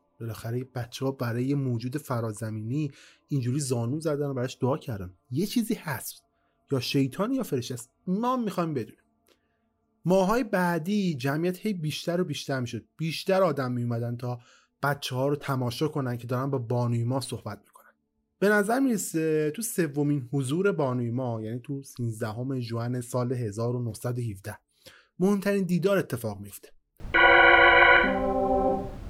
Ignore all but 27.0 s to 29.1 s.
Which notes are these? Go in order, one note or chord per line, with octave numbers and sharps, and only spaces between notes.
F4 B4 C#5 F#5 G5 B5
G3 C4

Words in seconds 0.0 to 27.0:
بالاخره بچه ها برای موجود فرازمینی اینجوری زانو زدن و براش دعا کردن. یه چیزی هست. یا شیطانی یا فرشته است. ما می‌خوایم بدونیم. ماهای بعدی جمعیت هی بیشتر و بیشتر می‌شد. بیشتر آدم میومدن تا بچه ها رو تماشا کنن که دارن با بانوی ما صحبت می‌کنن. به نظر می‌رسه تو سومین حضور بانوی ما یعنی تو 13 ژوئن سال 1917 مهمترین دیدار اتفاق میفته